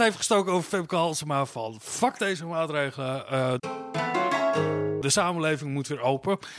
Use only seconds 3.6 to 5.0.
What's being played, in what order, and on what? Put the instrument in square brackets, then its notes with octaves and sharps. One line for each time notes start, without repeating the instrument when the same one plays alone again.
[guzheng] A3 C4
[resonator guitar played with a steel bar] E3 B3 [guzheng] A4 A5
[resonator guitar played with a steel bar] F#3 F4
C#4 E5 A#5
[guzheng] G#2 D#3 C#5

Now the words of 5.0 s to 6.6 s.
de samenleving moet weer open.